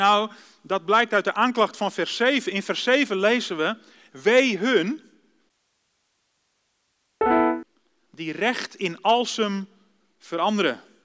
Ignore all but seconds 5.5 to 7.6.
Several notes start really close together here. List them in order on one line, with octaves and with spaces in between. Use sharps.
A4 B3 E4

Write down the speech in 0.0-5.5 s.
Nou, dat blijkt uit de aanklacht van vers 7. In vers 7 lezen we, wee hun